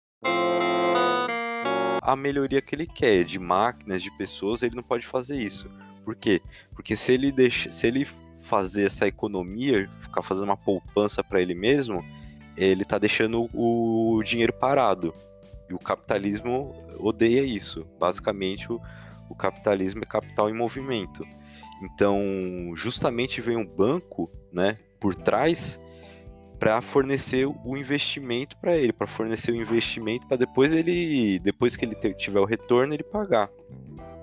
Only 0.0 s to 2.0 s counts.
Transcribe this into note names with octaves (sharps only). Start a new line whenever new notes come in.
A2 F3 C4
C4
B3
A#3
A#2 F#3 C#4